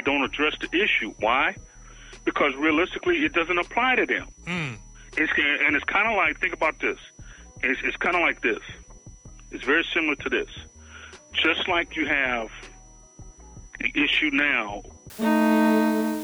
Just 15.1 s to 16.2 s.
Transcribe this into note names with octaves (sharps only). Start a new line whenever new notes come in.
A3 D#4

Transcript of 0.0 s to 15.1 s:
don't address the issue. Why? Because realistically, it doesn't apply to them. Mm. It's, and it's kind of like, think about this. It's, it's kind of like this. It's very similar to this. Just like you have the issue now,